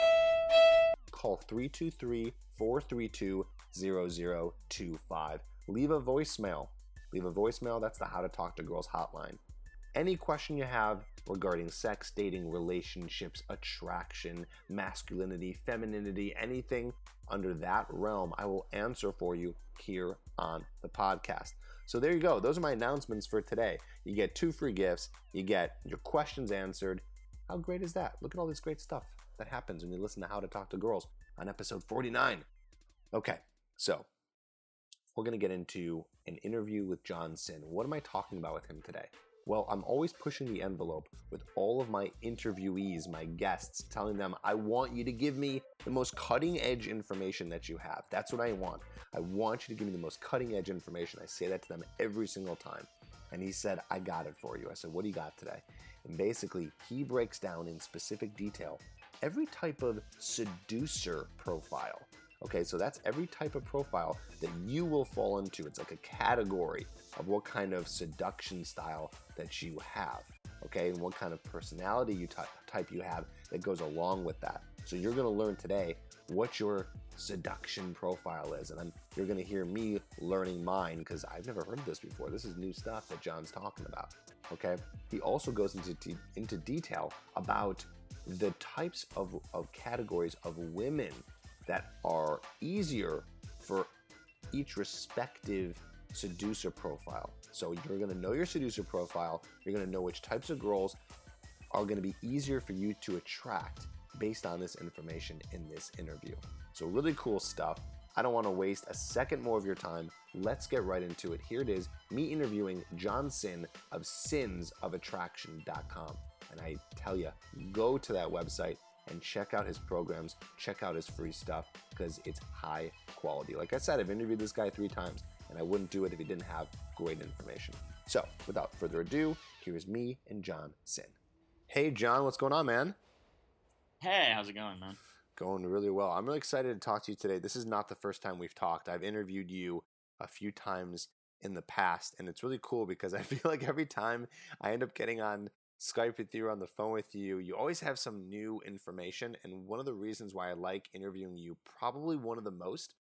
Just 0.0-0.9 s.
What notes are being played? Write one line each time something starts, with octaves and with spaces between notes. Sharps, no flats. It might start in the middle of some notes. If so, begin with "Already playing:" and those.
Already playing: E5
E5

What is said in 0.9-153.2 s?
Call 323 432 0025. Leave a voicemail. Leave a voicemail. That's the How to Talk to Girls hotline. Any question you have regarding sex, dating, relationships, attraction, masculinity, femininity, anything under that realm, I will answer for you here on the podcast. So there you go. Those are my announcements for today. You get two free gifts, you get your questions answered. How great is that? Look at all this great stuff that happens when you listen to How to Talk to Girls on episode 49. Okay, so we're going to get into an interview with John Sin. What am I talking about with him today? Well, I'm always pushing the envelope with all of my interviewees, my guests, telling them, I want you to give me the most cutting edge information that you have. That's what I want. I want you to give me the most cutting edge information. I say that to them every single time. And he said, I got it for you. I said, What do you got today? And basically, he breaks down in specific detail every type of seducer profile. Okay, so that's every type of profile that you will fall into. It's like a category of what kind of seduction style that you have. Okay, and what kind of personality you ty- type you have that goes along with that. So you're gonna learn today what your seduction profile is, and then you're gonna hear me learning mine because I've never heard this before. This is new stuff that John's talking about. Okay, he also goes into de- into detail about the types of, of categories of women that are easier for each respective seducer profile. So you're going to know your seducer profile, you're going to know which types of girls are going to be easier for you to attract based on this information in this interview. So, really cool stuff. I don't want to waste a second more of your time. Let's get right into it. Here it is me interviewing John Sin of sinsofattraction.com. And I tell you, go to that website and check out his programs, check out his free stuff because it's high quality. Like I said, I've interviewed this guy three times and I wouldn't do it if he didn't have great information. So, without further ado, here is me and John Sin. Hey, John, what's going on, man? Hey, how's it going, man? Going really well. I'm really excited to talk to you today. This is not the first time we've talked. I've interviewed you a few times in the past, and it's really cool because I feel like every time I end up getting on Skype with you on the phone with you, you always have some new information. And one of the reasons why I like interviewing you, probably one of the most